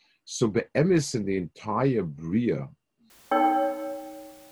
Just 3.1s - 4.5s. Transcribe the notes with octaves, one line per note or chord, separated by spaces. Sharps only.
D#4 C#5 G5 E6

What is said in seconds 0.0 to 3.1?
So be'emis in the entire bria,